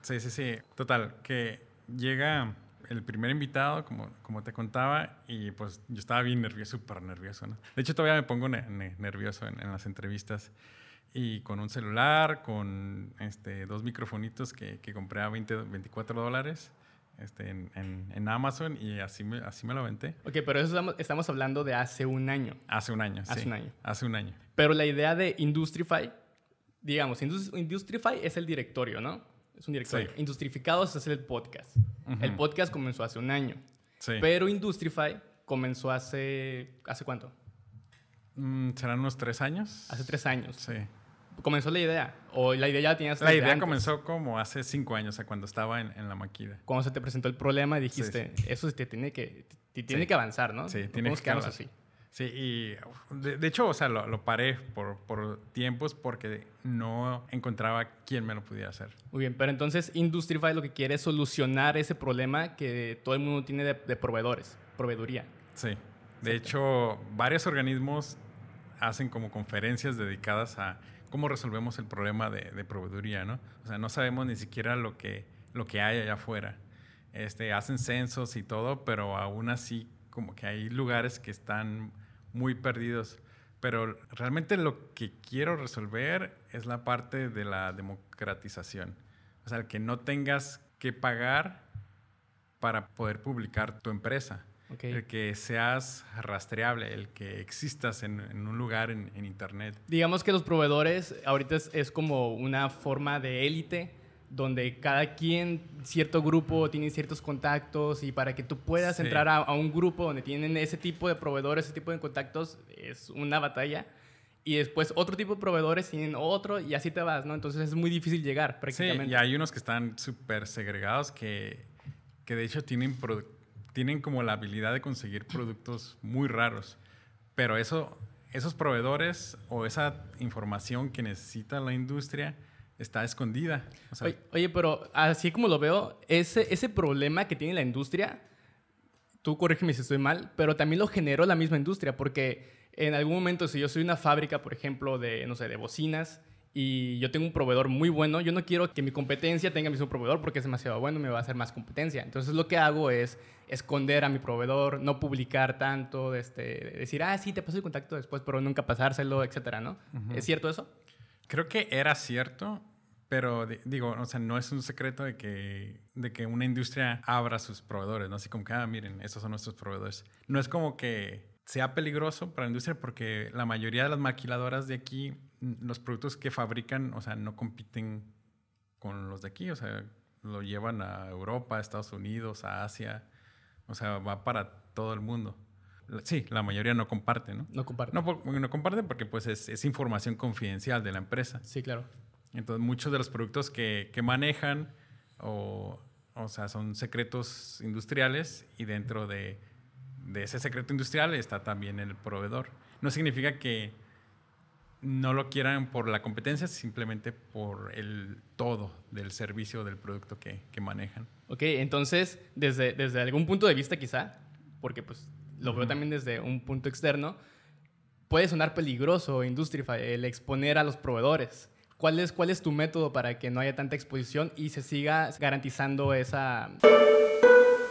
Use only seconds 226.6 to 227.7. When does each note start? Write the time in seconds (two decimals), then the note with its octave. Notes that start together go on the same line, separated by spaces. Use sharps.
226.64 A4 D5
227.23 B4